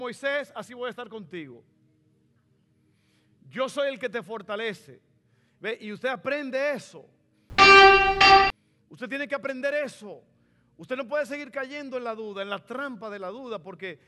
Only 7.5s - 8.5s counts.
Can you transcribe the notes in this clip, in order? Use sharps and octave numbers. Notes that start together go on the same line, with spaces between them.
G4
G4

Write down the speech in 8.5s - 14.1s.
Usted tiene que aprender eso. Usted no puede seguir cayendo en la duda, en la trampa de la duda, porque